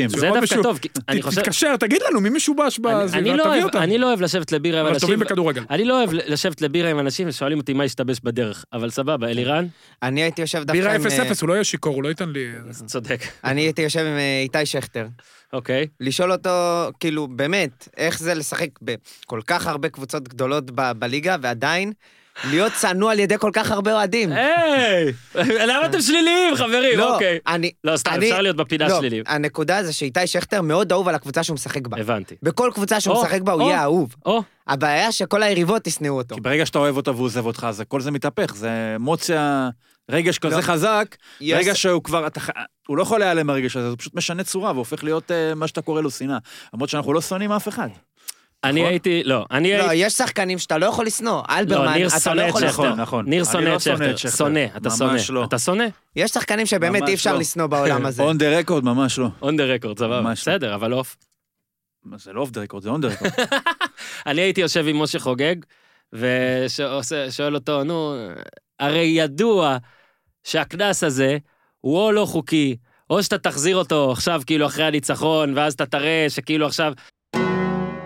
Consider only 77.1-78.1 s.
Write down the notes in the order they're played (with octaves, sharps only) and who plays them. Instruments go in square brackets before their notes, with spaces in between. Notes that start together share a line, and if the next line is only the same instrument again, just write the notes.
[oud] D#2 F#3